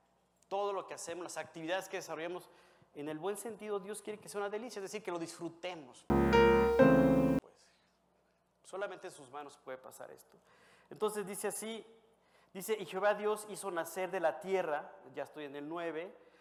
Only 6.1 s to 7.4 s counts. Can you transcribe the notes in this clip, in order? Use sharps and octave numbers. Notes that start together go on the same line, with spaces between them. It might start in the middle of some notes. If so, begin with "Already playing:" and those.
Already playing: C#2 C#3 F3 A#3
A#4
C#2 C#3 E3 A3 C4 C5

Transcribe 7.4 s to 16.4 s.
pues. Solamente en sus manos puede pasar esto. Entonces dice así, dice, y Jehová Dios hizo nacer de la tierra, ya estoy en el 9,